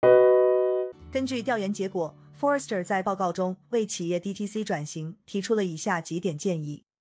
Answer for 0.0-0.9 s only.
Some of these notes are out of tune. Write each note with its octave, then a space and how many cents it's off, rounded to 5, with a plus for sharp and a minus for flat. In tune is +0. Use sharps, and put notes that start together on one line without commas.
F#4 +20 B4 +10 D#5 +0